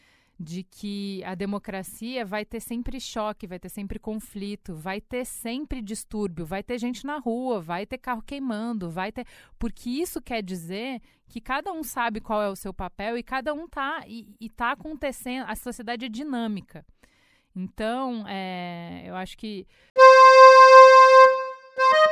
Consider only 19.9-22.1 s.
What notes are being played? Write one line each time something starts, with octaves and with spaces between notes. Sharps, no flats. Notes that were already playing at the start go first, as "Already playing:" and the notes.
C5
C5
D#5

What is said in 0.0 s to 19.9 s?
de que a democracia vai ter sempre choque, vai ter sempre conflito, vai ter sempre distúrbio, vai ter gente na rua, vai ter carro queimando, vai ter. Porque isso quer dizer que cada um sabe qual é o seu papel e cada um tá. E, e tá acontecendo. A sociedade é dinâmica. Então, é, eu acho que.